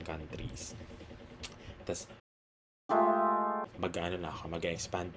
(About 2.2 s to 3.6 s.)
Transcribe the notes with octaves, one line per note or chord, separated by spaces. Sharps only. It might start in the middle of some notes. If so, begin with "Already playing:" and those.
G#3 A3 F4 G4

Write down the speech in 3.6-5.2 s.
mag-ano na ako mag-expand